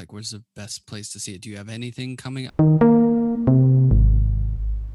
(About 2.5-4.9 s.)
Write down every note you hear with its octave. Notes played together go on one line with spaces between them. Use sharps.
D#3
A#3
C3
G#1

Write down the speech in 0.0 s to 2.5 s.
Like, where's the best place to see it? Do you have anything coming?